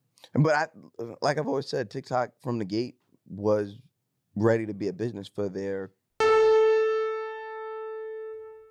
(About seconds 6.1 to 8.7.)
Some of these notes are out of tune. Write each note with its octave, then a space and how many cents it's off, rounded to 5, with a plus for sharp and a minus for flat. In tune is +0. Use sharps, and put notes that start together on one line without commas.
A4 -5